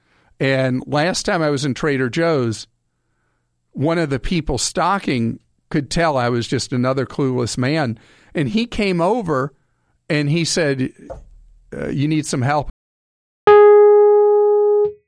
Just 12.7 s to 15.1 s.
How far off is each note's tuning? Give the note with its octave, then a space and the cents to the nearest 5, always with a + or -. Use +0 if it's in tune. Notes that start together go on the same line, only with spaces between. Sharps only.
G#4 +0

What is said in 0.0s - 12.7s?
And last time I was in Trader Joe's, one of the people stocking could tell I was just another clueless man. And he came over and he said, uh, You need some help.